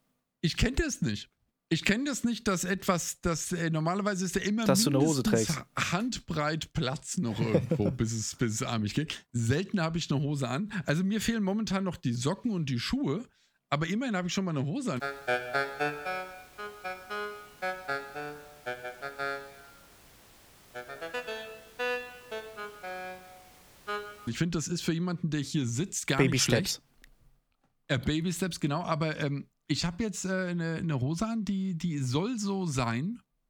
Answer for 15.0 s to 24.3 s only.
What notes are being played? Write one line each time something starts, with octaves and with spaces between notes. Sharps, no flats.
C#3
B2
C#3
D3
F#3
G#3
F#3
G#3
F#3
C#3
D3
B2
B2
C#3
C#3
B2
C#3
E3
B3
A3
B3
A3
G#3
F#3
G#3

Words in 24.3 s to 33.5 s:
Ich finde, das ist für jemanden, der hier sitzt, gar Baby nicht schlecht. Steps. Äh, Baby Steps, genau. Aber ähm, ich habe jetzt äh, eine, eine, Hose an, die, die soll so sein,